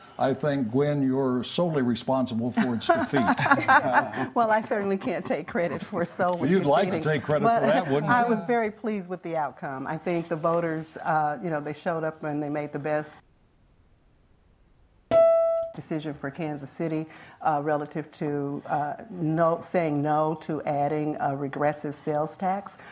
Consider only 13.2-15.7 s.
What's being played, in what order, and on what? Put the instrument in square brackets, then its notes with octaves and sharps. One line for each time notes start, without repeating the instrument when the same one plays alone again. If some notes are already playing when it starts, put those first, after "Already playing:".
[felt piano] E5